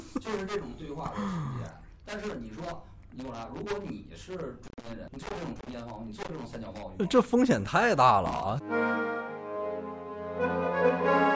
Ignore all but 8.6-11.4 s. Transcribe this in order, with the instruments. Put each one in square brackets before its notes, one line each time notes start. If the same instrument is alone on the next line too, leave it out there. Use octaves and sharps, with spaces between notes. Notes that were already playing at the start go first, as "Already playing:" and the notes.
Already playing: [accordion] G#2
D#3 A#3 A#4
G#2
G#3
F2
G#3
F2
F3 B3 B4
B3 B4
F2 C#5
B3 B4
G#3
C#4 C#5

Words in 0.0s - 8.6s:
就是这种对话的体现。但是你说。你过来，如果你是中间人，你做这种中间方，你做这种三角贸易，这风险太大了啊！